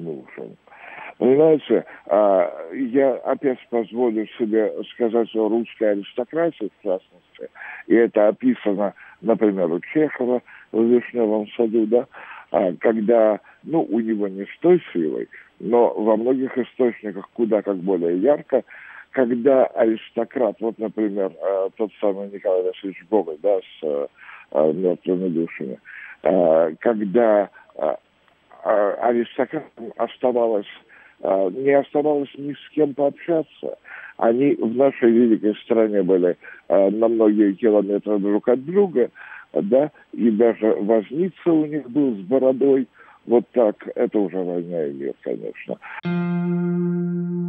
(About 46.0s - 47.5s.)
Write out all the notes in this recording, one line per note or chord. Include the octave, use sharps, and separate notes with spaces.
F3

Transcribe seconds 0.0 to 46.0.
нужен. Понимаете, а, я опять позволю себе сказать о русской аристократии, в частности, и это описано, например, у Чехова в «Вишневом саду», да, а, когда, ну, у него не с той силой, но во многих источниках куда как более ярко, когда аристократ, вот, например, а, тот самый Николай Васильевич Гоголь, да, с мертвыми душами, когда аристократам оставалось не оставалось ни с кем пообщаться. Они в нашей великой стране были а, на многие километры друг от друга, да, и даже возница у них был с бородой, вот так, это уже война и мир, конечно.